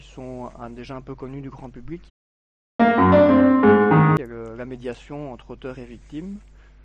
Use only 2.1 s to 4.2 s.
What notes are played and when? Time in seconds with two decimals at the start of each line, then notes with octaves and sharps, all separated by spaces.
2.79 A#3
2.98 F#2
3.12 D4
3.29 C4
3.63 G#2
3.91 D#3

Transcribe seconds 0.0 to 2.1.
sont euh, déjà un peu connues du grand public.